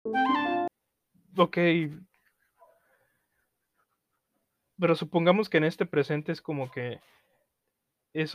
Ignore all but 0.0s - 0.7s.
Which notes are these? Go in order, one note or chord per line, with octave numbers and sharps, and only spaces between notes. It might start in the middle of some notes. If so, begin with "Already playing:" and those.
A3
C4 G5
D4 C6
A5
F4